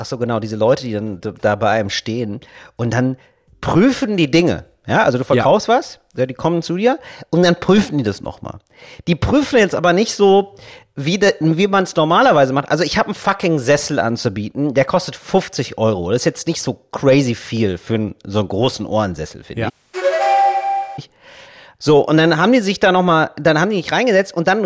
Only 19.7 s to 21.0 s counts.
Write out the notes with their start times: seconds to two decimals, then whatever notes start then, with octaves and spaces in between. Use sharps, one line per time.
19.94 F#4
20.03 C#5
20.11 E5
20.19 G5